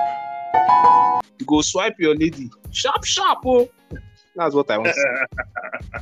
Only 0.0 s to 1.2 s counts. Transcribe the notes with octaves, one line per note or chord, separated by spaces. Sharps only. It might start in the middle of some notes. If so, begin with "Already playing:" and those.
Already playing: F5 G#5
F#5 A5
G#5 B5
G#5 B5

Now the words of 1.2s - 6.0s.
you go swipe your lady. Sharp, sharp. Oh, that's what I want.